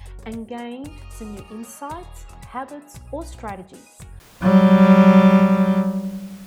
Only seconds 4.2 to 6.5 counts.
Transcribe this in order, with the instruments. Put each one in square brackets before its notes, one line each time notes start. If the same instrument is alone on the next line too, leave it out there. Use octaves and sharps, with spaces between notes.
[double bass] F#3 G3